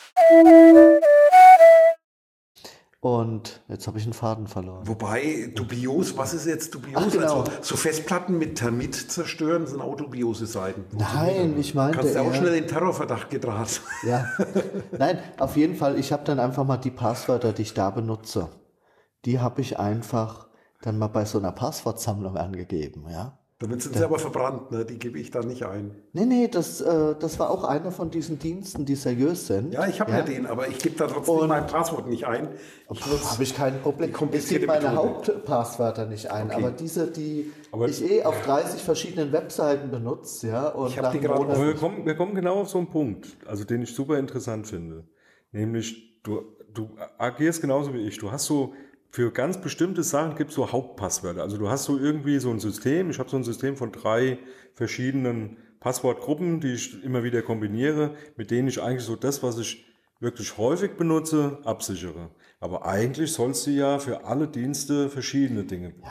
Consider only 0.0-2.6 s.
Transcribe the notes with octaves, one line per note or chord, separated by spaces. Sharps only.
F#5
E5
E4
F#5
E5
D5
E5
D5
F#5
E5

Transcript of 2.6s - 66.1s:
Und jetzt habe ich einen Faden verloren. Wobei, dubios, was ist jetzt dubios? Ach, genau. Also so Festplatten mit Termit zerstören sind auch dubiose Seiten. Nein, ich meinte Kannst du auch schnell in Terrorverdacht gedraht. Ja, nein, auf jeden Fall, ich habe dann einfach mal die Passwörter, die ich da benutze, die habe ich einfach dann mal bei so einer Passwortsammlung angegeben, ja. Damit sind sie aber verbrannt, ne? die gebe ich da nicht ein. Nee, nee, das, äh, das war auch einer von diesen Diensten, die seriös sind. Ja, ich habe ja. den, aber ich gebe da trotzdem Und- mein Passwort nicht ein. Ich nutze Habe ich kein Problem. Ich gebe meine Methode. Hauptpasswörter nicht ein, Okay. aber diese, die Aber- ich eh auf 30 verschiedenen Webseiten benutze, ja, und Ich hab nach die gerade Aber wir kommen, wir kommen genau auf so einen Punkt, also den ich super interessant finde. Nämlich, du, du agierst genauso wie ich. Du hast so, für ganz bestimmte Sachen gibt es so Hauptpasswörter. Also du hast so irgendwie so ein System. Ich habe so ein System von drei verschiedenen Passwortgruppen, die ich immer wieder kombiniere, mit denen ich eigentlich so das, was ich wirklich häufig benutze, absichere. Aber eigentlich sollst du ja für alle Dienste verschiedene Dinge.